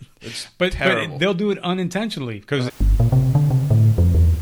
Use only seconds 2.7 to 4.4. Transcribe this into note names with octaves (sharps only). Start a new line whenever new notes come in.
G1
A#2
C3
D3
C3
A2
F2
E2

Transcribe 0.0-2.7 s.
It's But, but they'll do it unintentionally because Uh-huh.